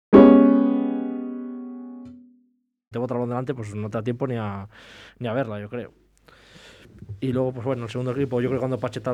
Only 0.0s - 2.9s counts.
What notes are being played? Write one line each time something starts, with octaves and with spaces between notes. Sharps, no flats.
G#3 B3 C#4 G4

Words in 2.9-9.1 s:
te bota el balón delante, pues no te da tiempo ni a, ni a verla, yo creo. Y luego, pues bueno, el segundo equipo, yo creo que cuando Pacheta